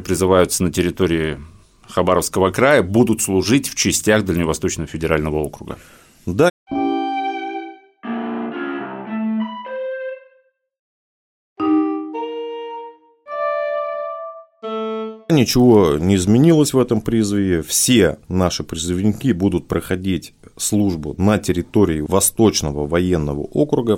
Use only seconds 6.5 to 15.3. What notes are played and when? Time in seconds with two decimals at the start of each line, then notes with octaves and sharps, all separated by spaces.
6.71 C#4 E4 G4 G5
8.05 D3 A#3
8.53 C#4 F4
8.79 C2
9.07 A3
9.42 B5
9.66 C5
11.60 D#4 G4
12.14 A#4
13.28 D5 E5 D6
14.63 A3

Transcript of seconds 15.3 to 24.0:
ничего не изменилось в этом призыве. Все наши призывники будут проходить службу на территории Восточного военного округа